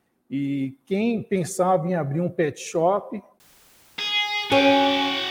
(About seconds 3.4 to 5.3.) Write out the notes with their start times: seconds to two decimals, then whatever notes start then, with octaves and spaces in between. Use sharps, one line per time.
3.99 G#4
4.52 C#4 F#4 G5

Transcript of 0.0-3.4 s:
E quem pensava em abrir um pet shop,